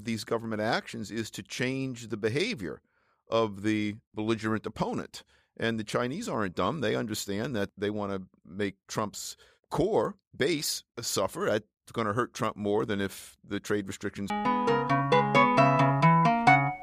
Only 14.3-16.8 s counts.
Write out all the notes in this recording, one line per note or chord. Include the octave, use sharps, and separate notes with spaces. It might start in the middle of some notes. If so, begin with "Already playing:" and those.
Already playing: G#3
B3
C#3 A#4
C#3
G#3 B4
B3 C#5
C#3 E5
C#3
E3
A#3
C#3 F#5